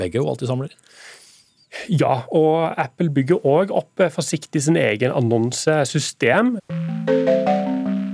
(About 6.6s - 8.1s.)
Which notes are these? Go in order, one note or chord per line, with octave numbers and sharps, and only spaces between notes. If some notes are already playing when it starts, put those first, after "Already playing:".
E3
A3
C4 A4 C5
G3 C5 E5
G3 D5 F#5
C4
G3